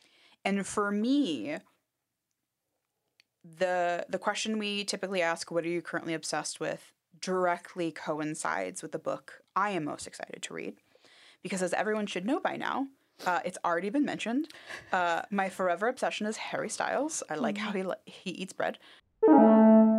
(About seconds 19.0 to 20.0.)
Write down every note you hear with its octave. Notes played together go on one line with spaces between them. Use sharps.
A4
D#4
C#4
A3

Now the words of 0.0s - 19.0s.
And for me, the the question we typically ask, "What are you currently obsessed with?" directly coincides with the book I am most excited to read because as everyone should know by now, uh, it's already been mentioned. Uh, my forever obsession is Harry Styles. I like how he he eats bread.